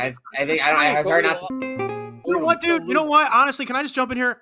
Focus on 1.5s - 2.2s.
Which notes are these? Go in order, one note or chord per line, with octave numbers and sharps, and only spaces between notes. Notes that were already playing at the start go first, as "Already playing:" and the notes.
Already playing: C4
C5
A#2 G4
G#4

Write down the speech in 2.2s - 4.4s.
You know what, dude? You know what? Honestly, can I just jump in here?